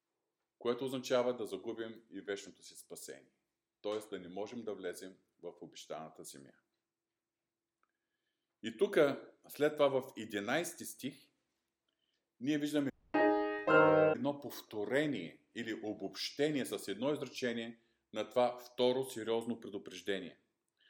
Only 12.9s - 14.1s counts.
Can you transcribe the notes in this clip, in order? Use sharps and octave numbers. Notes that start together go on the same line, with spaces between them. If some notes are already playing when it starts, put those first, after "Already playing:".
D#4 G#4
G2 D#3 C5 E6 F6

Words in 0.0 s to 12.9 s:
което означава да загубим и вечното си спасение. Т.е. да не можем да влезем в обещаната земя. И тук, след това в 11 стих, ние виждаме